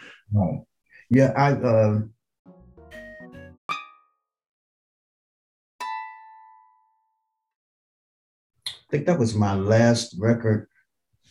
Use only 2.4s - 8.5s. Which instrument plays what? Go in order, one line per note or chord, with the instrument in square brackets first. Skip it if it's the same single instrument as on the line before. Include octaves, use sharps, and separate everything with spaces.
[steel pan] F3 F#3 C#4
[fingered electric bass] B1
[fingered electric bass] D#2 [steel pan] E4 F4 A#4
[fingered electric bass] G1 A#3 [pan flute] D#5
[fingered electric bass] F3 [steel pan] B3 F#4
[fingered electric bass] F2 C#3 F3 [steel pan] B3 D4 [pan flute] C#5
[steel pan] D6 D#6
[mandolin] A5 B5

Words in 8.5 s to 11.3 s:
think that was my last record